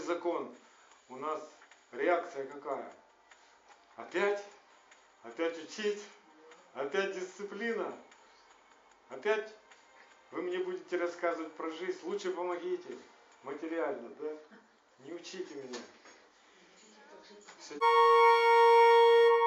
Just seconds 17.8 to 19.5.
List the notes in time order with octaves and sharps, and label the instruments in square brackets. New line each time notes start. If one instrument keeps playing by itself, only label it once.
[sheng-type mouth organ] A#4 C#6